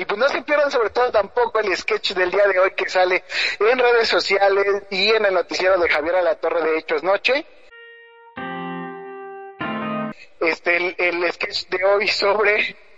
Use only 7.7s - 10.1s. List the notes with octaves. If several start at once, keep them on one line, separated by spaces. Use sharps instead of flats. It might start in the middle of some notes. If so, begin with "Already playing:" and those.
Already playing: A#4
F3 C4 G4
D#3 A3 C4 F4
D#4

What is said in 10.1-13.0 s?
Este, el, el sketch de hoy sobre